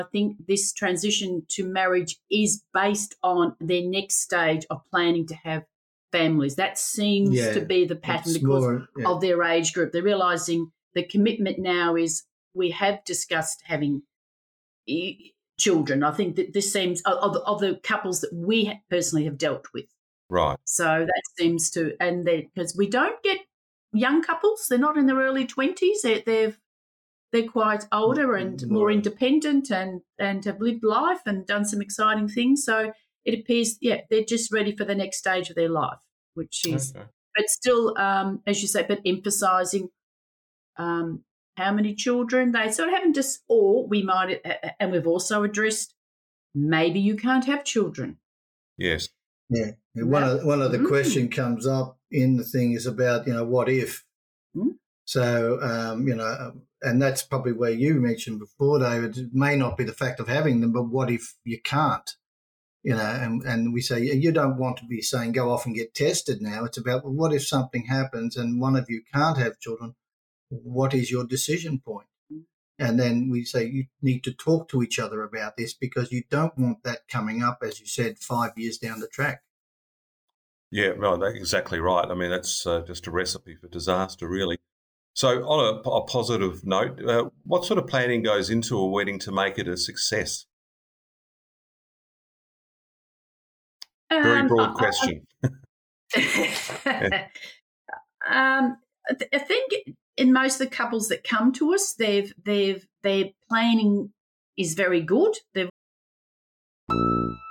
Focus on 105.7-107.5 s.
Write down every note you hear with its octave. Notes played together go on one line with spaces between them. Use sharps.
A#1 E6